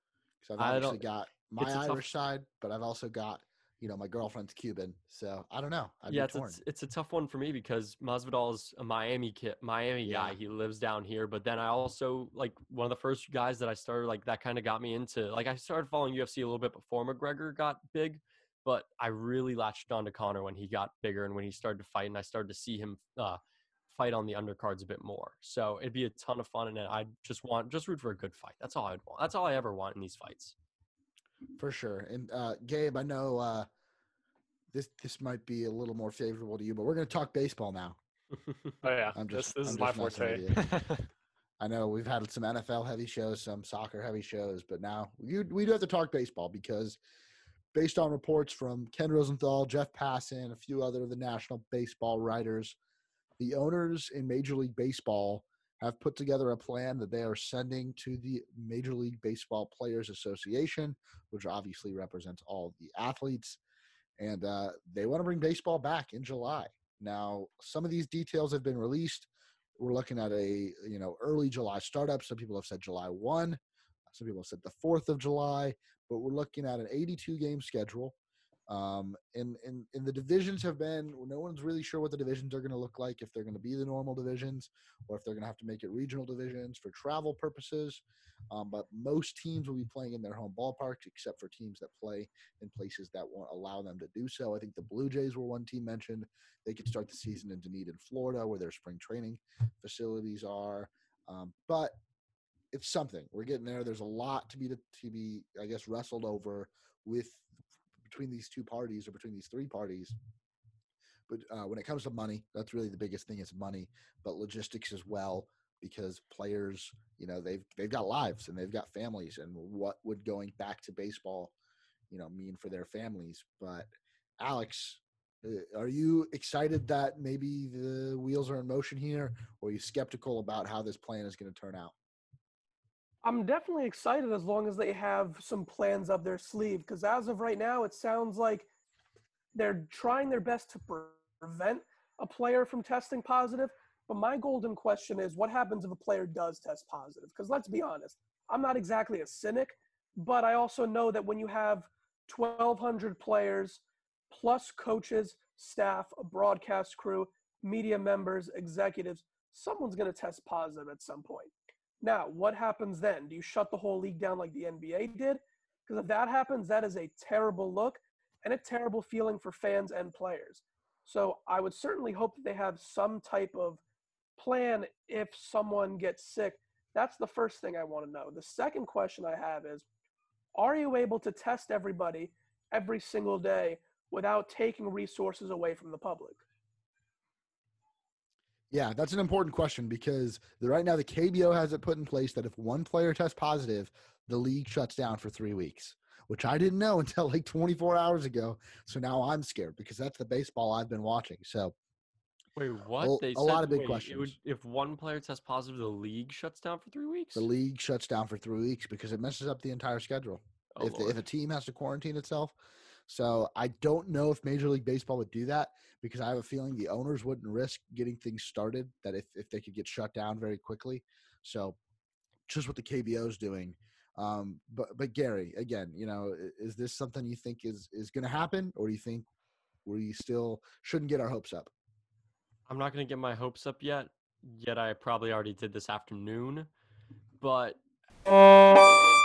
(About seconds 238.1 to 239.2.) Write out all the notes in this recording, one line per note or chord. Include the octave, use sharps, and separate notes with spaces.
G3
D6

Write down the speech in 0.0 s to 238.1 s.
Because I've obviously got my Irish tough, side, but I've also got, you know, my girlfriend's Cuban. So I don't know. I'd yeah, it's, it's, a tough one for me because Masvidal is a Miami kid, Miami yeah. guy. He lives down here. But then I also, like, one of the first guys that I started, like, that kind of got me into, like, I started following UFC a little bit before McGregor got big. But I really latched on to Conor when he got bigger and when he started to fight, and I started to see him uh, fight on the undercards a bit more. So it'd be a ton of fun, and I just want just root for a good fight. That's all I'd want. That's all I ever want in these fights. For sure. And uh, Gabe, I know uh, this this might be a little more favorable to you, but we're going to talk baseball now. oh yeah, I'm just, this, this is my forte. I know we've had some NFL heavy shows, some soccer heavy shows, but now we, we do have to talk baseball because based on reports from Ken Rosenthal, Jeff Passan, a few other of the national baseball writers– the owners in Major League Baseball have put together a plan that they are sending to the Major League Baseball Players Association, which obviously represents all the athletes. And uh, they want to bring baseball back in July. Now, some of these details have been released. We're looking at a you know early July startup. Some people have said July one. Some people have said the fourth of July. But we're looking at an 82 game schedule. Um, and, and, and the divisions have been, no one's really sure what the divisions are going to look like, if they're going to be the normal divisions or if they're going to have to make it regional divisions for travel purposes. Um, but most teams will be playing in their home ballparks, except for teams that play in places that won't allow them to do so. I think the Blue Jays were one team mentioned. They could start the season in Dunedin, Florida, where their spring training facilities are. Um, but it's something. We're getting there. There's a lot to be to be, I guess, wrestled over with between these two parties or between these three parties. But uh, when it comes to money, that's really the biggest thing is money, but logistics as well, because players, you know, they've they've got lives and they've got families, and what would going back to baseball, you know, mean for their families? But Alex, uh, are you excited that maybe the wheels are in motion here, or are you skeptical about how this plan is going to turn out? I'm definitely excited as long as they have some plans up their sleeve. Because as of right now, it sounds like they're trying their best to prevent a player from testing positive. But my golden question is what happens if a player does test positive? Because let's be honest, I'm not exactly a cynic, but I also know that when you have 1,200 players, plus coaches, staff, a broadcast crew, media members, executives, someone's going to test positive at some point. Now, what happens then? Do you shut the whole league down like the NBA did? Because if that happens, that is a terrible look and a terrible feeling for fans and players. So I would certainly hope that they have some type of plan if someone gets sick. That's the first thing I want to know. The second question I have is Are you able to test everybody every single day without taking resources away from the public? Yeah, that's an important question because the, right now the KBO has it put in place that if one player tests positive, the league shuts down for three weeks, which I didn't know until like 24 hours ago. So now I'm scared because that's the baseball I've been watching. So wait, what? A, they a said, lot of big wait, questions. Would, if one player tests positive, the league shuts down for three weeks. The league shuts down for three weeks because it messes up the entire schedule. Oh, if, the, if a team has to quarantine itself, so I don't know if Major League Baseball would do that because I have a feeling the owners wouldn't risk getting things started that if, if they could get shut down very quickly. So just what the KBO is doing. Um, but but Gary, again, you know, is this something you think is is going to happen, or do you think we still shouldn't get our hopes up? I'm not going to get my hopes up yet. Yet I probably already did this afternoon, but